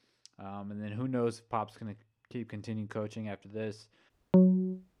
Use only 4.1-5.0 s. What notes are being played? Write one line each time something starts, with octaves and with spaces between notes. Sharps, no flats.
F#3